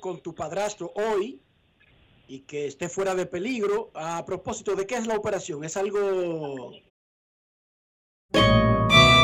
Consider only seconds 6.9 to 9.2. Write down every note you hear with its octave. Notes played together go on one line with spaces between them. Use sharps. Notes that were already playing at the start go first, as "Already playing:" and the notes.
A1 A#2 G3 C#5 D#5 C#6
C#2 B2 D#3 E5 D6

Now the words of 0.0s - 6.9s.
con tu padrastro hoy y que esté fuera de peligro. A propósito, ¿de qué es la operación? ¿Es algo